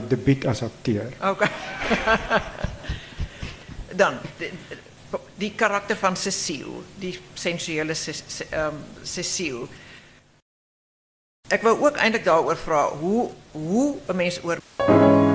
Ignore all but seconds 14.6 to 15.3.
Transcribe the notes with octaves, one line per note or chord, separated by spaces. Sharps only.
C#5
G#2 E3 G#3 C#4 E4 D#5
C#5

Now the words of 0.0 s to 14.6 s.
debuut as akteur. Okay. Dan die, die karakter van Cecile, die sensuele ehm um, Cecile. Ek wou ook eintlik daaroor vra hoe hoe 'n mens oor